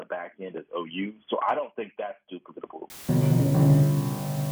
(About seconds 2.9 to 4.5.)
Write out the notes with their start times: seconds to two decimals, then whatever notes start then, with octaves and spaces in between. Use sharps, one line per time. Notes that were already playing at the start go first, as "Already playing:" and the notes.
3.09 G1 B2
3.31 G1
3.40 C#3
3.48 D3
3.54 G1 C#3
3.69 C#3